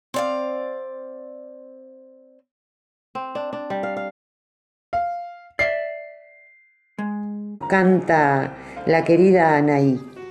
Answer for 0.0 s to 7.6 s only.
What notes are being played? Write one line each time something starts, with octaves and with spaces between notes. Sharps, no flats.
C4 D5 F5
C4
D4
D4
G3
F5
F5
F5
D5 E5 C7
G#3